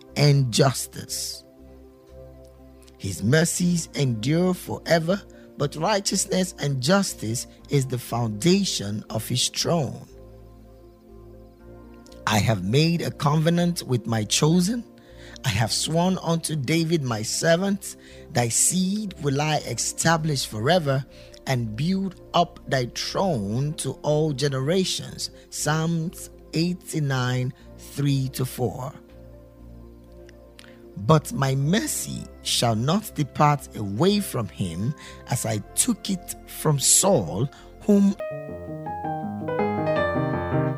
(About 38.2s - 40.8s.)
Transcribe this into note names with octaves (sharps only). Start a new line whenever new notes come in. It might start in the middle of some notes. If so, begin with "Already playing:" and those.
Already playing: D#5
D3
F2
D#3
F2 G#5
D#3 G5
G#2
D#3
B4
G#2 G#4
D#3
D#5
F2 D5
C3 D#3
F2
C3 D#3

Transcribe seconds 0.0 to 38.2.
and justice. His mercies endure forever, but righteousness and justice is the foundation of his throne. I have made a covenant with my chosen. I have sworn unto David my servant, thy seed will I establish forever, and build up thy throne to all generations. Psalms 89 3 to 4. But my mercy shall not depart away from him, as I took it from Saul, whom